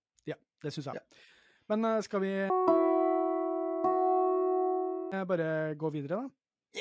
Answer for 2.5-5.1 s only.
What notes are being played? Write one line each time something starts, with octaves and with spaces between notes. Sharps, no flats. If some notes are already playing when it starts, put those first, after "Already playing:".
Already playing: F#4
E4
F#4